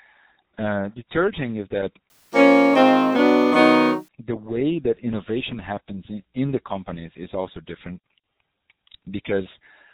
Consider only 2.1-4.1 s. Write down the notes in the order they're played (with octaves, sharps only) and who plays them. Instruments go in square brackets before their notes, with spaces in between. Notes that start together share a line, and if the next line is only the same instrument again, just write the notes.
[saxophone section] F3 A#3 C#4
D#3 G#3 C4 F4
B2 F#3 B3 D4
D#3 F#3 B3 D#4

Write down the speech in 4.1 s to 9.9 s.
the way that innovation happens in, in the companies is also different because